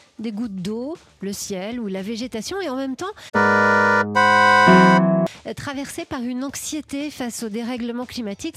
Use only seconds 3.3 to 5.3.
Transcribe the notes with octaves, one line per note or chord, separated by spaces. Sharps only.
G#2 A#4 B4 D5
C5 F#5 B5
E3 F#3 C4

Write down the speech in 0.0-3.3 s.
des gouttes d'eau, le ciel ou la végétation, et en même temps